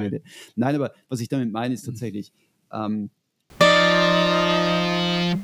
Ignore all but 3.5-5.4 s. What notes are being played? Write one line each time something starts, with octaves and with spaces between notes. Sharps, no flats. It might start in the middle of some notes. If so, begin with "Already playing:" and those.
F3 D#4 D5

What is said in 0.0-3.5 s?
rede. Nein, aber was ich damit meine, ist tatsächlich, ähm,